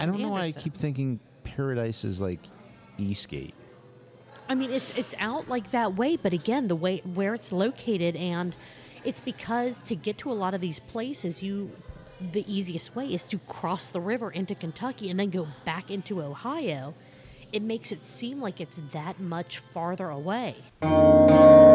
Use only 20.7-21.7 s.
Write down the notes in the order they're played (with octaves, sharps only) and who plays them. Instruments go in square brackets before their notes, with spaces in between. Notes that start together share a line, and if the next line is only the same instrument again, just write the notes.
[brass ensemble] F2 F3 A#3 D4 [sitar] D#3
[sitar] D#3